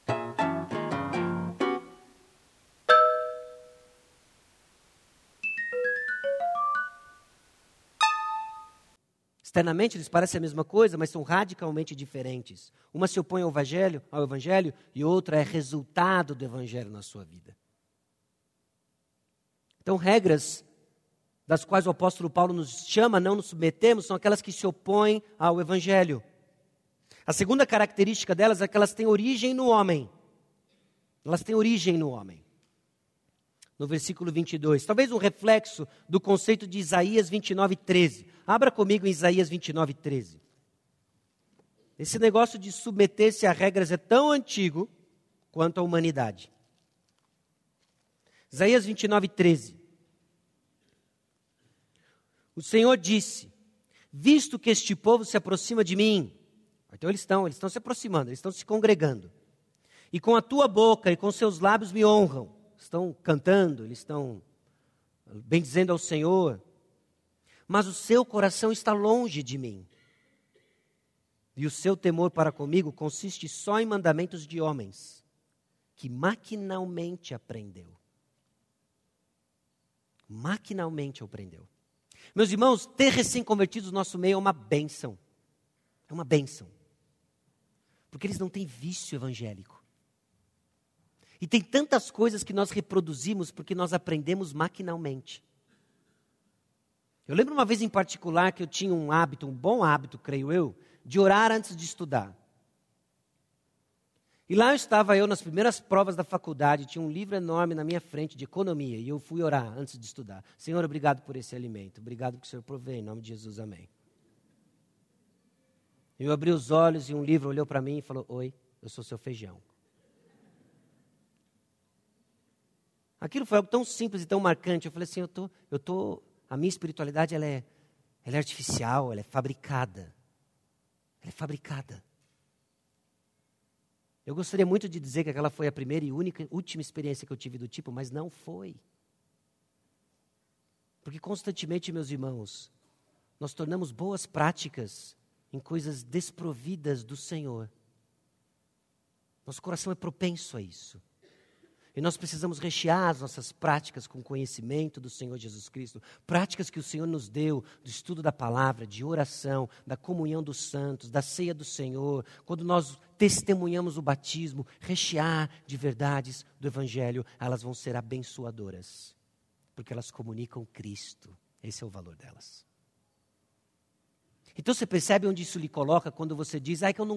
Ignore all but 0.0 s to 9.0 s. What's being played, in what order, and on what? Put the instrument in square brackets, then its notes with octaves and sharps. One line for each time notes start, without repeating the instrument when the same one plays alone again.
[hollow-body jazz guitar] A#2 G#4 E5
F#2 E3 C#4 E5 A5
A#2 D#3 G#3
E2 G2 C#3
C#2 G2 F3 A#3 A#4 G5
B3 C#4 F#4 G4
[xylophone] B4 D#5 E6 G6
[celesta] E7
A#6
B4
G#6
A6
F#6
C#5
F5
D6
F#6
[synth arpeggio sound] A5 D#6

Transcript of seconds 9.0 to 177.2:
Externamente eles parecem a mesma coisa, mas são radicalmente diferentes. Uma se opõe ao evangelho, ao evangelho e outra é resultado do evangelho na sua vida. Então, regras das quais o apóstolo Paulo nos chama não nos submetermos, são aquelas que se opõem ao Evangelho. A segunda característica delas é que elas têm origem no homem. Elas têm origem no homem. No versículo 22. Talvez um reflexo do conceito de Isaías 29, 13. Abra comigo em Isaías 29, 13. Esse negócio de submeter-se a regras é tão antigo quanto a humanidade. Isaías 29, 13. O Senhor disse: Visto que este povo se aproxima de mim, então eles estão, eles estão se aproximando, eles estão se congregando. E com a tua boca e com seus lábios me honram. Estão cantando, eles estão bendizendo ao Senhor. Mas o seu coração está longe de mim. E o seu temor para comigo consiste só em mandamentos de homens, que maquinalmente aprendeu. Maquinalmente aprendeu. Meus irmãos, ter recém-convertidos no nosso meio é uma bênção. É uma bênção. Porque eles não têm vício evangélico. E tem tantas coisas que nós reproduzimos porque nós aprendemos maquinalmente. Eu lembro uma vez em particular que eu tinha um hábito, um bom hábito, creio eu, de orar antes de estudar. E lá estava eu nas primeiras provas da faculdade, tinha um livro enorme na minha frente de economia, e eu fui orar antes de estudar. Senhor, obrigado por esse alimento, obrigado que o Senhor provê, em nome de Jesus, amém. Eu abri os olhos e um livro olhou para mim e falou: Oi, eu sou seu feijão. Aquilo foi algo tão simples e tão marcante. Eu falei assim: eu tô, eu tô, a minha espiritualidade ela é, ela é artificial, ela é fabricada. Ela é fabricada. Eu gostaria muito de dizer que aquela foi a primeira e única, última experiência que eu tive do tipo, mas não foi. Porque constantemente, meus irmãos, nós tornamos boas práticas em coisas desprovidas do Senhor. Nosso coração é propenso a isso. E nós precisamos rechear as nossas práticas com conhecimento do Senhor Jesus Cristo, práticas que o Senhor nos deu, do estudo da palavra, de oração, da comunhão dos santos, da ceia do Senhor, quando nós testemunhamos o batismo, rechear de verdades do Evangelho, elas vão ser abençoadoras, porque elas comunicam Cristo. Esse é o valor delas. Então você percebe onde isso lhe coloca quando você diz, ah, é que eu não